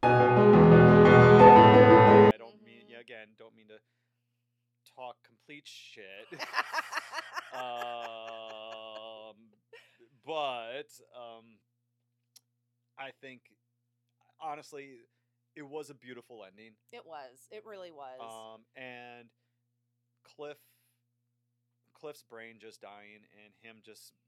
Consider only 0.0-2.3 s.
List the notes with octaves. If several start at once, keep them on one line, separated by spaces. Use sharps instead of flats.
B2 G#5
B2
G#3
E2
B2
G#3
B2
G#3
B3 A5
A2
B3
A2
G#3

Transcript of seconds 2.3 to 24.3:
I don't mean, Mhm. yeah, again, don't mean to talk complete shit. um, but um, I think honestly, it was a beautiful ending. it was. It really was. Um, and Cliff, Cliff's brain just dying, and him just,